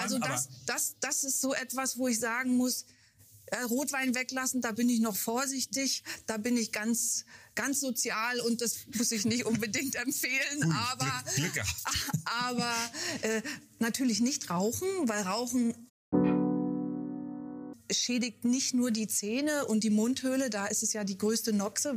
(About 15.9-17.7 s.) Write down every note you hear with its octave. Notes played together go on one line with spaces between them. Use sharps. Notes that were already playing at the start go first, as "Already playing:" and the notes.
D3 F#3 B3